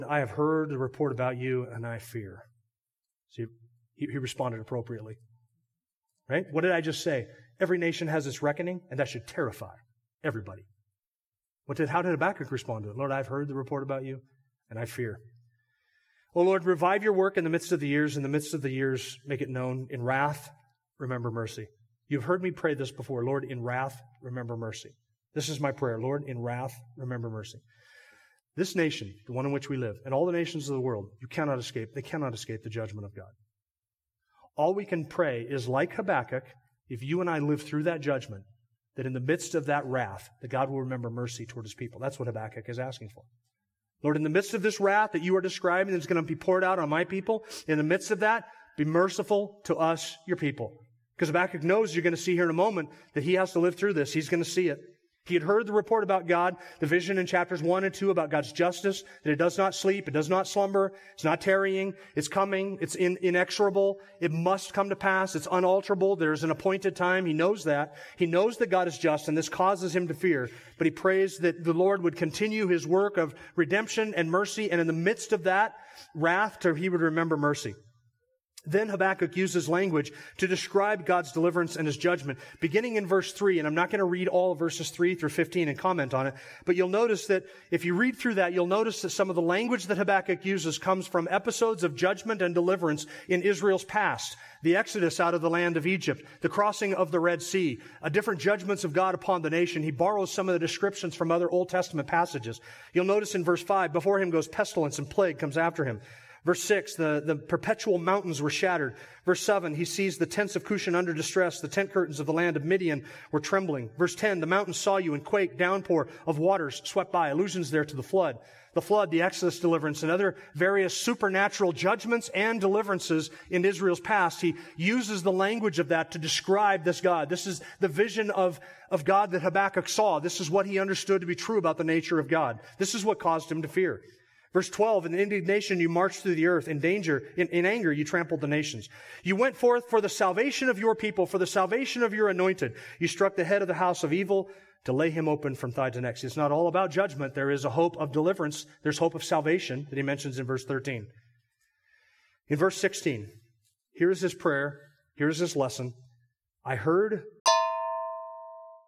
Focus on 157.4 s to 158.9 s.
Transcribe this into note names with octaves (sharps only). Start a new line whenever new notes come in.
E5 A#5 C6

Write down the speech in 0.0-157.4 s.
I have heard the report about you and I fear. See, he, he responded appropriately. Right? What did I just say? Every nation has its reckoning, and that should terrify everybody. What did, how did Habakkuk respond to it? Lord, I've heard the report about you, and I fear. Oh Lord, revive your work in the midst of the years. In the midst of the years, make it known. In wrath, remember mercy. You've heard me pray this before. Lord, in wrath, remember mercy. This is my prayer. Lord, in wrath, remember mercy. This nation, the one in which we live, and all the nations of the world, you cannot escape. They cannot escape the judgment of God. All we can pray is like Habakkuk, if you and I live through that judgment, that in the midst of that wrath, that God will remember mercy toward his people. That's what Habakkuk is asking for. Lord, in the midst of this wrath that you are describing that's going to be poured out on my people, in the midst of that, be merciful to us, your people. Because Habakkuk knows you're going to see here in a moment that he has to live through this. He's going to see it. He had heard the report about God, the vision in chapters 1 and 2 about God's justice, that it does not sleep, it does not slumber, it's not tarrying, it's coming, it's in, inexorable, it must come to pass, it's unalterable, there's an appointed time, he knows that. He knows that God is just, and this causes him to fear, but he prays that the Lord would continue his work of redemption and mercy, and in the midst of that wrath, he would remember mercy. Then Habakkuk uses language to describe God's deliverance and his judgment, beginning in verse 3, and I'm not going to read all verses 3 through 15 and comment on it, but you'll notice that if you read through that, you'll notice that some of the language that Habakkuk uses comes from episodes of judgment and deliverance in Israel's past. The exodus out of the land of Egypt, the crossing of the Red Sea, a different judgments of God upon the nation. He borrows some of the descriptions from other Old Testament passages. You'll notice in verse 5, before him goes pestilence and plague comes after him. Verse 6, the, the perpetual mountains were shattered. Verse 7, he sees the tents of Cushan under distress. The tent curtains of the land of Midian were trembling. Verse 10, the mountains saw you and quake. Downpour of waters swept by. Allusions there to the flood. The flood, the Exodus deliverance, and other various supernatural judgments and deliverances in Israel's past. He uses the language of that to describe this God. This is the vision of, of God that Habakkuk saw. This is what he understood to be true about the nature of God. This is what caused him to fear. Verse 12, in indignation you marched through the earth. In danger, in, in, anger you trampled the nations. You went forth for the salvation of your people, for the salvation of your anointed. You struck the head of the house of evil to lay him open from thigh to neck. It's not all about judgment. There is a hope of deliverance. There's hope of salvation that he mentions in verse 13. In verse 16, here is his prayer. Here is his lesson. I heard